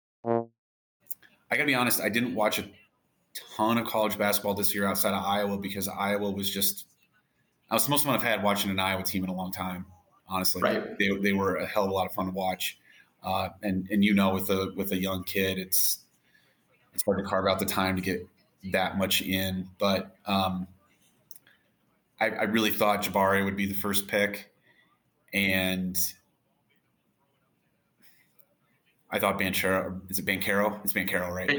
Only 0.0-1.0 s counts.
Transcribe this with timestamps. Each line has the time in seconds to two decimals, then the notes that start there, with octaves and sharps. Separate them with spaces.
0.26 A#2